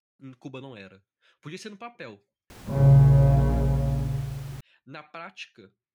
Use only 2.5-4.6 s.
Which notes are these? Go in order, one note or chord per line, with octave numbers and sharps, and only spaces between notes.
A#1 C#3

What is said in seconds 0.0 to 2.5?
Cuba não era. Podia ser no papel.